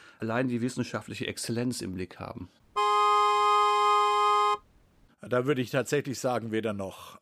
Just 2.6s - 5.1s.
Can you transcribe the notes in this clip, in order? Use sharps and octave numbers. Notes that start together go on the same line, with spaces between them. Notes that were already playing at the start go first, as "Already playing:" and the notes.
G#4 C6 D#6